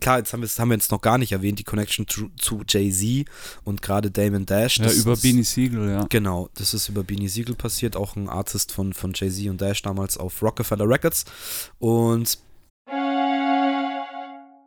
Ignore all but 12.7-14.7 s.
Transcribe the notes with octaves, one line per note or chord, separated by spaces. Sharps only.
C#4 F5 F#5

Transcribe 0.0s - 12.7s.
Klar, jetzt haben wir, das haben wir jetzt noch gar nicht erwähnt, die Connection zu, zu Jay-Z und gerade Damon Dash. ja, über ist- Beanie Siegel, ja. Genau, das ist über Beanie Siegel passiert, auch ein Artist von, von Jay-Z und Dash damals auf Rockefeller Records. Und